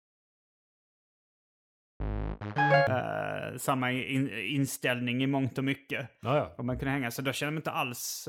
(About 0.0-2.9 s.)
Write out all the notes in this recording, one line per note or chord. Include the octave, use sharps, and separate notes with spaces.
G#1
G#2
D3 G#5 G6
C#5 F5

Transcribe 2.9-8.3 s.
eh, samma in, inställning i mångt och mycket. Ja, ja. Och man kunde hänga. Så då kände mig inte alls...